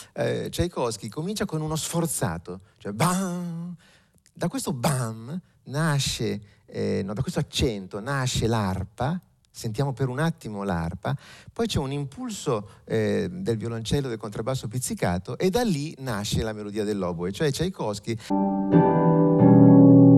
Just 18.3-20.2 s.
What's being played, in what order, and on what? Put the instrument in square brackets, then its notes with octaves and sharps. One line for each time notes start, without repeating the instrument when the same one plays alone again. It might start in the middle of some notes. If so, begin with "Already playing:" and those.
Already playing: [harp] G3 D4 G4
E3 B3 D4 G4
B2 G3 C#4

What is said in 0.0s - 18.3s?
eh, Tchaikovsky comincia con uno sforzato, cioè bam, da questo bam nasce, eh, no, da questo accento nasce l'arpa, sentiamo per un attimo l'arpa, poi c'è un impulso eh, del violoncello del contrabbasso pizzicato e da lì nasce la melodia dell'oboe, cioè Tchaikovsky